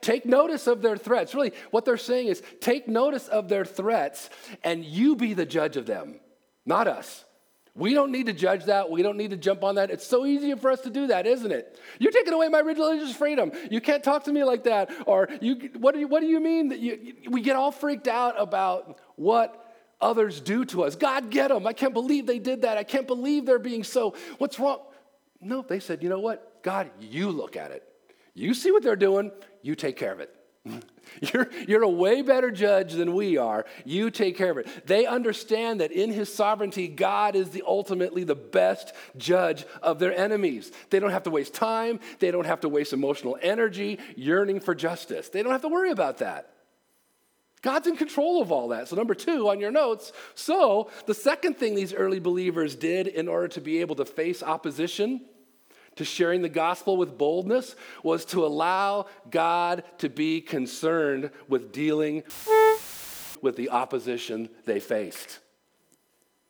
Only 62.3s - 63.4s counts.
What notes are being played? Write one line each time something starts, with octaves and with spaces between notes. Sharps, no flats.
A4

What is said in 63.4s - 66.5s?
with the opposition they faced.